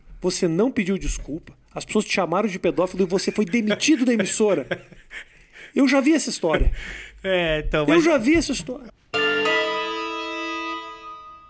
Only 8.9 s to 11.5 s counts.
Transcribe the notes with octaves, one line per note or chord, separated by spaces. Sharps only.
G2 D3 A4 F5 A6 F7
E4 D#5 B5 D#6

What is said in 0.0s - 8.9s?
você não pediu desculpa, as pessoas te chamaram de pedófilo e você foi demitido da emissora. Eu já vi essa história. É, então, Eu já vi essa história.